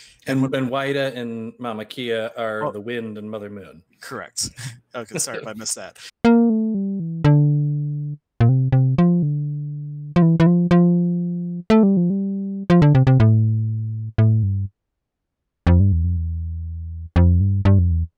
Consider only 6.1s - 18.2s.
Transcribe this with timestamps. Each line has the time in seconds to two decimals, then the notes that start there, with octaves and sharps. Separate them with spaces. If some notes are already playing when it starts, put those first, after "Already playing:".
6.25 A#3
6.50 A3
6.74 G3
7.00 E3
7.24 D3
8.40 A#2
8.49 C3
8.72 C3
8.98 F3
9.23 D3
10.16 F3
10.22 E3
10.40 E3
10.47 F3
10.71 F3
11.70 A3
11.83 G3
11.97 F3
12.10 G3
12.70 F3
12.82 D3
12.95 C3
13.07 C3
13.20 A2
14.18 A2
14.43 G2
15.67 F2
15.80 G2
15.92 E2
16.04 F2
16.17 E2
17.16 F2
17.41 G2
17.65 G2
17.79 F2
17.91 E2